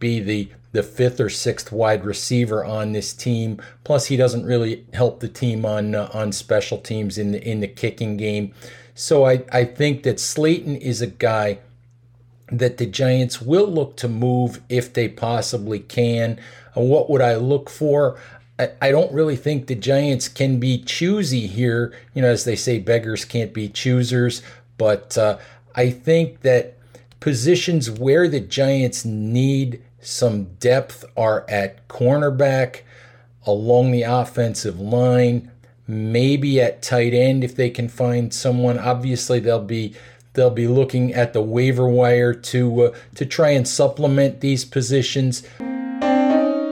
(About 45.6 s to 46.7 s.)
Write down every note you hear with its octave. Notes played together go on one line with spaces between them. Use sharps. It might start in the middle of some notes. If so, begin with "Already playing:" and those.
Already playing: A#3 C4
C4 D4
C#4 D#4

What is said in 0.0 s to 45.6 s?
be the the fifth or sixth wide receiver on this team. Plus, he doesn't really help the team on uh, on special teams in the in the kicking game. So I I think that Slayton is a guy that the Giants will look to move if they possibly can. Uh, what would I look for? I, I don't really think the Giants can be choosy here. You know, as they say, beggars can't be choosers. But uh, I think that positions where the Giants need some depth are at cornerback, along the offensive line, maybe at tight end if they can find someone. Obviously, they'll be they'll be looking at the waiver wire to uh, to try and supplement these positions.